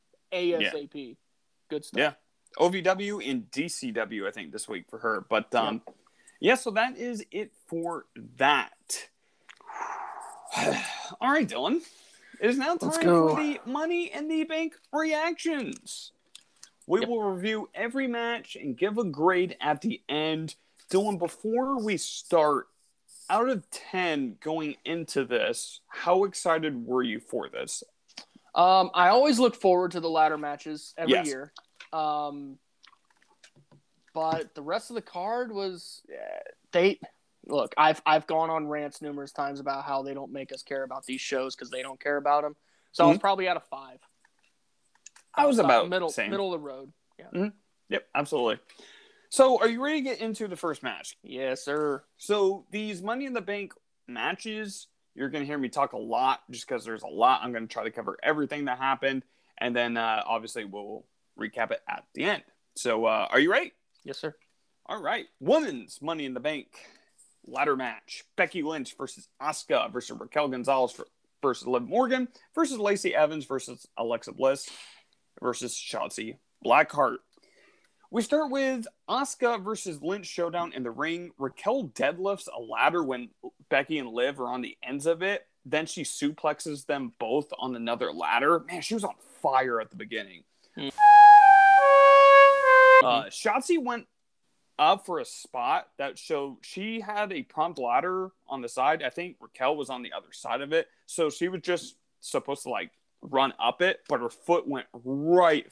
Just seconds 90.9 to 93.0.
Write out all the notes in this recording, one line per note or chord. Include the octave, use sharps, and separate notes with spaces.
G#5
G5
C#5
C5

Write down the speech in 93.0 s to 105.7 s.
Uh, Shotzi went up for a spot that showed she had a prompt ladder on the side. I think Raquel was on the other side of it. So she was just supposed to like run up it, but her foot went right